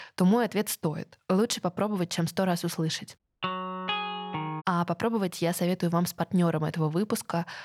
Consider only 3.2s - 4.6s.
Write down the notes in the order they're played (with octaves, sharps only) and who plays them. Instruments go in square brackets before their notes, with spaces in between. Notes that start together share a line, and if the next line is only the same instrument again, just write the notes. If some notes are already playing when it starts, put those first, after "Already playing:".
[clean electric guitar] F#3
G#4
D#3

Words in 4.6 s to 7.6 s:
А попробовать я советую вам с партнером этого выпуска,